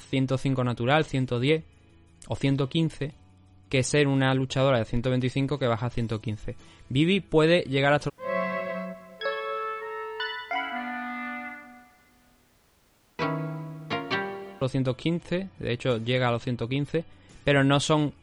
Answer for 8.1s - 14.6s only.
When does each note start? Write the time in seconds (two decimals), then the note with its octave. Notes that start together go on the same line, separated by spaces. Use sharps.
8.24 F#3 C5 C#5 E5
9.21 A4 C#5 G#6
9.81 A4 A#5
10.20 B5 F#6 A6
10.51 C#4 E4 F5 F#5 B5
10.72 B3 D4
13.19 D#3 C#4 E4 B4
13.90 C#4 F4 A#4
14.11 G3 G4 C#5 D5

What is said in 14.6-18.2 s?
los 115, de hecho llega a los 115, pero no son,